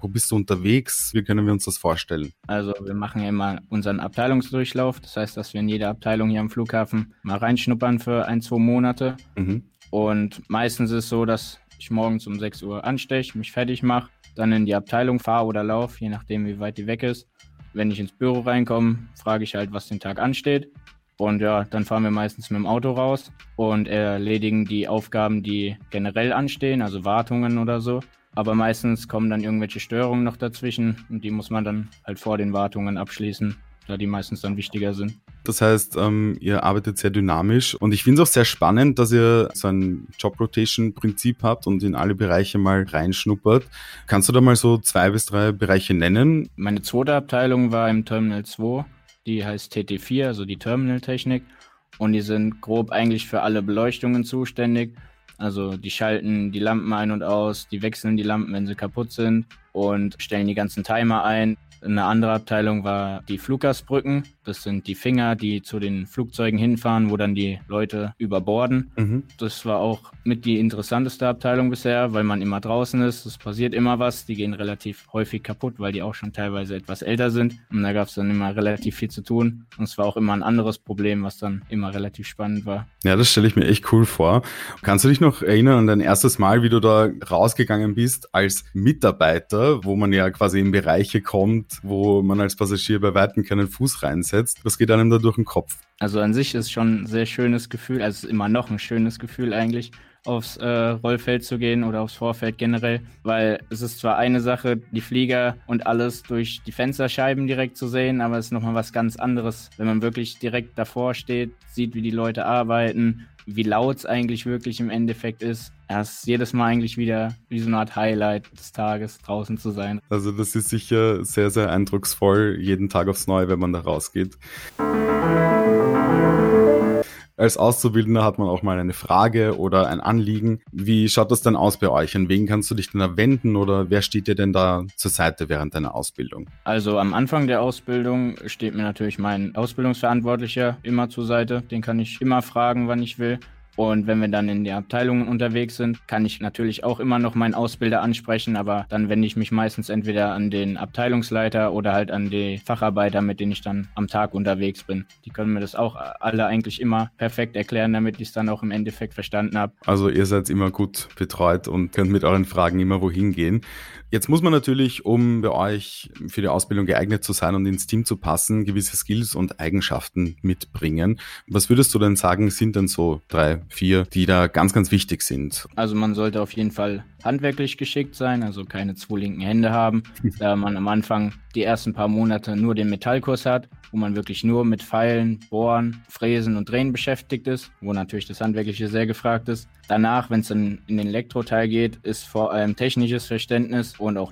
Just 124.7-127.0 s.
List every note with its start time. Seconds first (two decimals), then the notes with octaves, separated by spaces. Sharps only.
124.79 D2
124.93 A3
125.08 D2
125.22 E3
125.37 E4
125.51 A3
125.66 A2
125.80 C3
125.94 D2
126.09 E3
126.23 D2
126.38 A3
126.52 A2
126.67 D4
126.81 A2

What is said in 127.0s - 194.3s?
Als Auszubildender hat man auch mal eine Frage oder ein Anliegen. Wie schaut das denn aus bei euch? An wen kannst du dich denn da wenden oder wer steht dir denn da zur Seite während deiner Ausbildung? Also am Anfang der Ausbildung steht mir natürlich mein Ausbildungsverantwortlicher immer zur Seite. Den kann ich immer fragen, wann ich will. Und wenn wir dann in den Abteilungen unterwegs sind, kann ich natürlich auch immer noch meinen Ausbilder ansprechen, aber dann wende ich mich meistens entweder an den Abteilungsleiter oder halt an die Facharbeiter, mit denen ich dann am Tag unterwegs bin. Die können mir das auch alle eigentlich immer perfekt erklären, damit ich es dann auch im Endeffekt verstanden habe. Also ihr seid immer gut betreut und könnt mit euren Fragen immer wohin gehen. Jetzt muss man natürlich, um bei euch für die Ausbildung geeignet zu sein und ins Team zu passen, gewisse Skills und Eigenschaften mitbringen. Was würdest du denn sagen, sind denn so drei, vier, die da ganz, ganz wichtig sind? Also man sollte auf jeden Fall handwerklich geschickt sein, also keine zwei linken Hände haben, da man am Anfang die ersten paar Monate nur den Metallkurs hat, wo man wirklich nur mit Pfeilen, Bohren, Fräsen und Drehen beschäftigt ist, wo natürlich das Handwerkliche sehr gefragt ist. Danach, wenn es dann in den Elektroteil geht, ist vor allem technisches Verständnis und auch